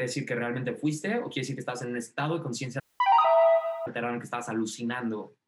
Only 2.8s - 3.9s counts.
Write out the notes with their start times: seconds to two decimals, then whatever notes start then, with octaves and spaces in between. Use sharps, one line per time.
3.00 B5
3.06 G5
3.12 A#5
3.18 D#6
3.24 E5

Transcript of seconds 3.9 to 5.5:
alterado en que estabas alucinando